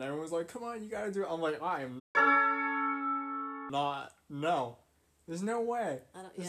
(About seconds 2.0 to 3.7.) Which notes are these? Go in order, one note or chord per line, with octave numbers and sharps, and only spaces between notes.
C#4 A4 C#5